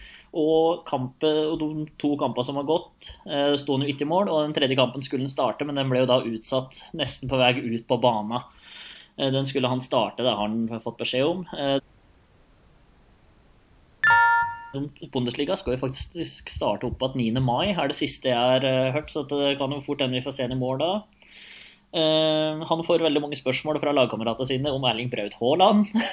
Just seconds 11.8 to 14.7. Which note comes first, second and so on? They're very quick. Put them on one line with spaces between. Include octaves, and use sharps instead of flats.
A6 F6 A#5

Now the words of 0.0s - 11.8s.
Og, kampe, og de to kampene som har gått, sto han jo ikke i mål. Og den tredje kampen skulle han starte, men den ble jo da utsatt nesten på vei ut på banen. Den skulle han starte, det har han fått beskjed om.